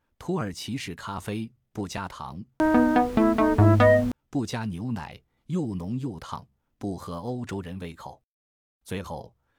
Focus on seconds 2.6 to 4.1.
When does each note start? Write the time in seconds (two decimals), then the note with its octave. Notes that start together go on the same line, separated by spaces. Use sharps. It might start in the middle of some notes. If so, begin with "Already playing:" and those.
Already playing: D#4
2.74 B3
2.96 B3
3.17 A3 E4
3.38 A3 D#4
3.58 G#2 E4
3.80 B3 D#5